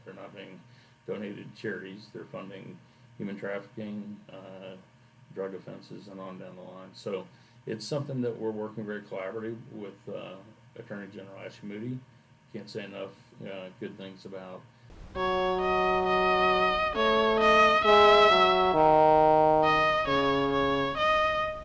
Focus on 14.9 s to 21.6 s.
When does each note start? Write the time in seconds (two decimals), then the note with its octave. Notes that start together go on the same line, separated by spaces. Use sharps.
15.17 F#3 C#5
15.61 D#5
16.07 D#5
16.96 A3 C#5
17.41 D#5
17.85 G#3 E5
18.30 F#3
18.74 D#3
19.64 D#5
20.08 C#3 C#5
20.53 C#5
20.98 D#5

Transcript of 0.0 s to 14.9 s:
They're not being donated to charities. They're funding human trafficking, uh, drug offenses, and on down the line. So it's something that we're working very collaborative with uh, Attorney General Ashley Moody. Can't say enough uh, good things about